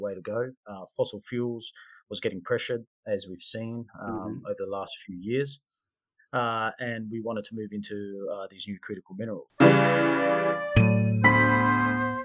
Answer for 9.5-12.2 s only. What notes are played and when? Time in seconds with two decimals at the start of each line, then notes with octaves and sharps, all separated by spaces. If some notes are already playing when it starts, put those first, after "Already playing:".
9.60 C#3 E3 G3 D5
10.76 A2 F#3 D#7
11.24 D2 B3 C5 B5 B6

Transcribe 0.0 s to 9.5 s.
way to go. Uh, fossil fuels was getting pressured, as we've seen um, mm-hmm. over the last few years. Uh, and we wanted to move into uh, these new critical minerals.